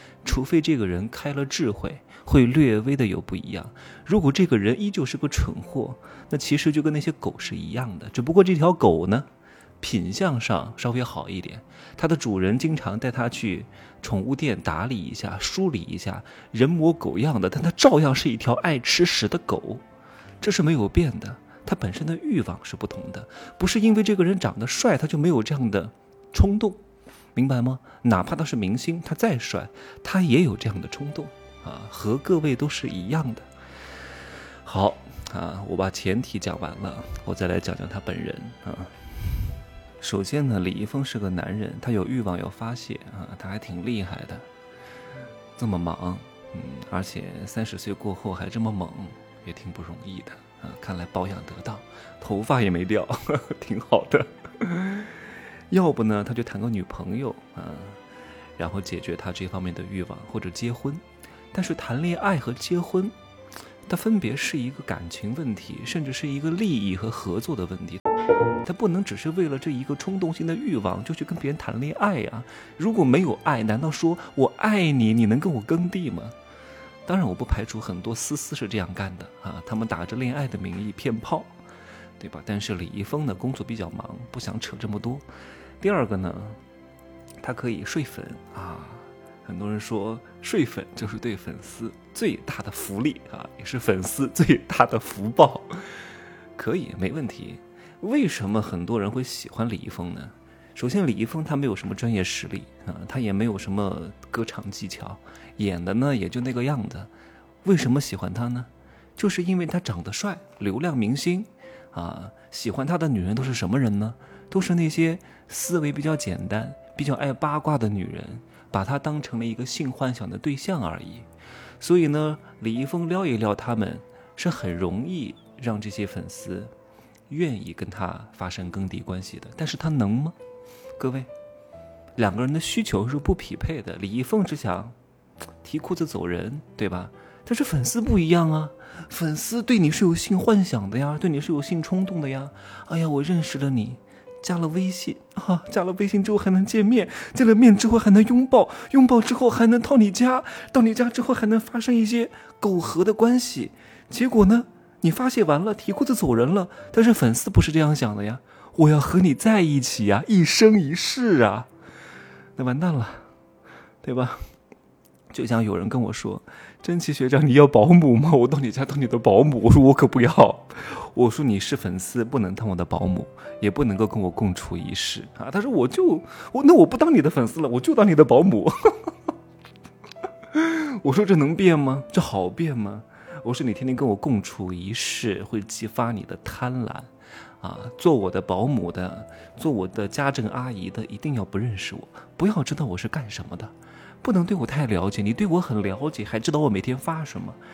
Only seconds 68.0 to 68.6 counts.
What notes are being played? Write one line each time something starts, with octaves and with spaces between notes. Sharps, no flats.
A#3 A4
A#4
A#2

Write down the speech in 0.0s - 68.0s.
除非这个人开了智慧，会略微的有不一样。如果这个人依旧是个蠢货，那其实就跟那些狗是一样的，只不过这条狗呢？品相上稍微好一点，它的主人经常带它去宠物店打理一下、梳理一下，人模狗样的，但它照样是一条爱吃屎的狗，这是没有变的。他本身的欲望是不同的，不是因为这个人长得帅，他就没有这样的冲动，明白吗？哪怕他是明星，他再帅，他也有这样的冲动啊，和各位都是一样的。好啊，我把前提讲完了，我再来讲讲他本人啊。首先呢，李易峰是个男人，他有欲望要发泄啊，他还挺厉害的，这么忙，嗯，而且三十岁过后还这么猛，也挺不容易的啊。看来保养得当，头发也没掉，挺好的。要不呢，他就谈个女朋友啊，然后解决他这方面的欲望，或者结婚。但是谈恋爱和结婚。它分别是一个感情问题，甚至是一个利益和合作的问题。